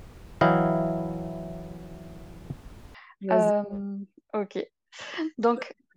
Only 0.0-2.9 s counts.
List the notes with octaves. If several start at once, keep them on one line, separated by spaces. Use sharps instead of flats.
E3 F#3 E4 D#5 F5 G5